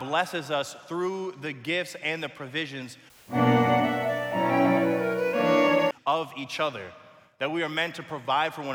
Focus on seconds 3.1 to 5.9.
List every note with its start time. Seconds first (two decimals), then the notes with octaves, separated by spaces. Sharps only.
3.31 B2 F#3 A#3 D4 F#5
3.83 E5
4.07 D5
4.32 B2 F#3 C#4 E4 A#5
4.50 G5
4.66 D5
4.83 B4
5.00 A#4
5.17 B4
5.33 E3 A#3 D4 C#5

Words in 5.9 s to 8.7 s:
of each other. That we are meant to provide for one